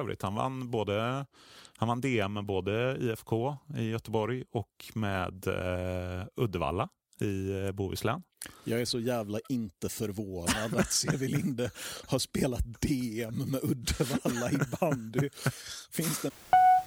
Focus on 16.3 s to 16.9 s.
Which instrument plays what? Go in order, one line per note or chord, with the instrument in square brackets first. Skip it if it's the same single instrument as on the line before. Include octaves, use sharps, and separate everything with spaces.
[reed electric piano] F#5